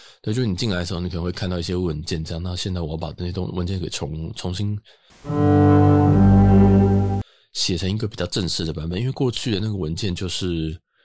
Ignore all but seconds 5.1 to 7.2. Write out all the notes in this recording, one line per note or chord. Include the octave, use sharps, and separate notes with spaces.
G2 D3
G1 G3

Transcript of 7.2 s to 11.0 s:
写成一个比较正式的版本，因为过去的那个文件就是